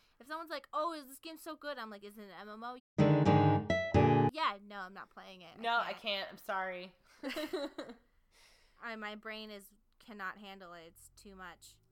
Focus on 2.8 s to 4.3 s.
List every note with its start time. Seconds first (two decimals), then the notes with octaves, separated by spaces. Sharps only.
2.98 D3 D#3 G#3
3.25 G#2 D3 D#3 G#3
3.70 E5
3.94 A#2 D3 F#4 G#4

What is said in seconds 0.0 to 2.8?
If someone's like, "Oh, is this game so good?" I'm like, "Is it an MMO?"